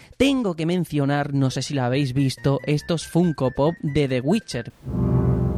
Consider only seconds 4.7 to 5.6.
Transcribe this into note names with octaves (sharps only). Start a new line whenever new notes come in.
C2 F2 B2